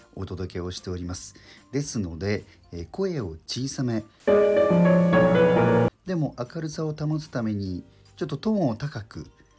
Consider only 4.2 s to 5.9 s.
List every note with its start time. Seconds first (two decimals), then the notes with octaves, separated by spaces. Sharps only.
4.27 G#3 D5
4.56 D5
4.70 F3
4.85 C#5
5.13 B1 C#5
5.35 B4
5.56 A#2 A#4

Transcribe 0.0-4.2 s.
お届けをしております。ですので、え声を小さめ